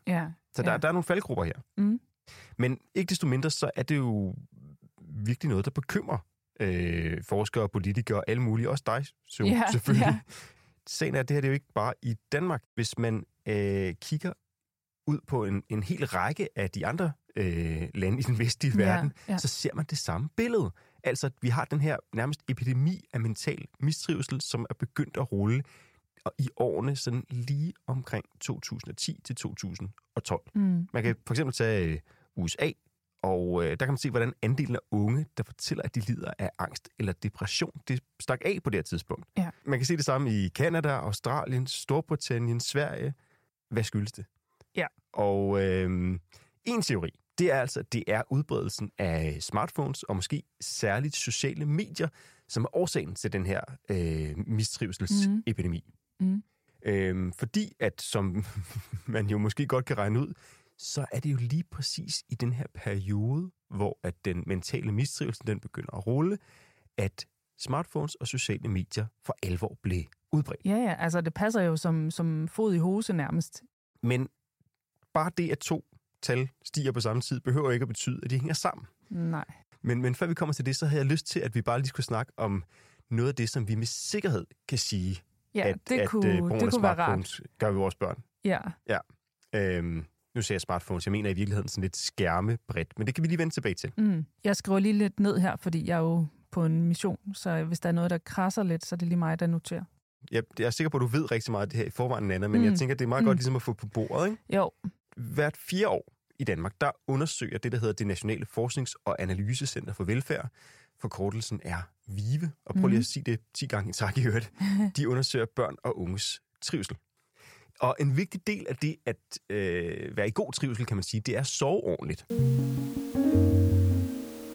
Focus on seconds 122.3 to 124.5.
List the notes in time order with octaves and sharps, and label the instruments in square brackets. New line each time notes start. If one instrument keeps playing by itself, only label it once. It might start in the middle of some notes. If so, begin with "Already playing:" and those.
Already playing: [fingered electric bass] F#3 [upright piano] A#3
[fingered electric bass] C3
C#4
C#4
C#4
[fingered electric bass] C4 [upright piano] C#4
[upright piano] D#4
[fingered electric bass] F#2 [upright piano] A#3 C#4
[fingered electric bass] F#2
F#2
C4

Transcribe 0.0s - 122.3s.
Ja. Så der, ja. der er nogle faldgrupper her. Mm. Men ikke desto mindre, så er det jo virkelig noget, der bekymrer øh, forskere, politikere og alle mulige, også dig så, Ja, selvfølgelig. ja. Sagen er, at det her det er jo ikke bare i Danmark. Hvis man øh, kigger ud på en, en hel række af de andre øh, lande i den vestlige Ja, verden, så ser man det samme billede. Altså, vi har den her nærmest epidemi af mental mistrivsel, som er begyndt at rulle og i årene sådan lige omkring 2010 til 2012. Mm. Man kan for eksempel tage øh, USA, og øh, der kan man se, hvordan andelen af unge, der fortæller, at de lider af angst eller depression, det stak af på det her tidspunkt. Ja. Man kan se det samme i Kanada, Australien, Storbritannien, Sverige. Hvad skyldes det? Ja. Og øh, en teori, det er altså, at det er udbredelsen af smartphones og måske særligt sociale medier, som er årsagen til den her øh, mistrivselsepidemi. Mm. Øhm, fordi at, som man jo måske godt kan regne ud, så er det jo lige præcis i den her periode, hvor at den mentale mistrivsel den begynder at rulle, at smartphones og sociale medier for alvor blev udbredt. Ja, ja, altså det passer jo som, som fod i hose nærmest. Men bare det, at to tal stiger på samme tid, behøver ikke at betyde, at de hænger sammen. Nej. Men, men før vi kommer til det, så havde jeg lyst til, at vi bare lige skulle snakke om noget af det, som vi med sikkerhed kan sige, Ja, at, det at kunne, øh, brugen det af kunne være rart. smartphones gør ved vores børn. Ja, Øhm, nu siger jeg smartphones, jeg mener i virkeligheden sådan lidt skærmebredt, men det kan vi lige vende tilbage til. mm. Jeg skriver lige lidt ned her, fordi jeg er jo på en mission, så hvis der er noget, der krasser lidt, så er det lige mig, der noterer. Jeg, jeg er sikker på, at du ved rigtig meget af det her i forvejen, Nana, men mm. Jeg tænker, det er meget. Mm. godt ligesom at få på bordet. Ikke? Jo, Hvert fire år i Danmark, der undersøger det, der hedder det Nationale Forsknings- og Analysecenter for Velfærd. Forkortelsen er VIVE, og prøv lige Mhm. at sige det 10 gange i træk i øvrigt. De undersøger børn og unges trivsel. Og en vigtig del af det at øh, være i god trivsel, kan man sige, det er at sove ordentligt.